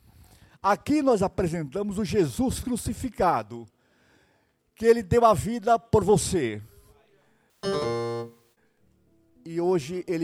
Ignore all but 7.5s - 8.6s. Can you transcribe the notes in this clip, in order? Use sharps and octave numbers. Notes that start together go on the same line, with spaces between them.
G3
D3
A#2